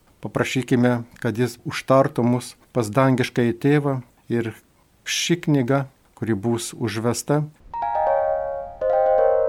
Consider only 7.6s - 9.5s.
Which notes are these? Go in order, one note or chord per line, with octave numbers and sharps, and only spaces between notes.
A#5
F5 G#5
D#5 G5
C#5 F5
C5 D#5
F5
D#5 G5
C5 D#5
A#4 C#5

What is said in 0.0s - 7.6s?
paprašykime, kad jis užtartų mus pas dangišką į tėvą. Ir ši knyga, kuri bus užvesta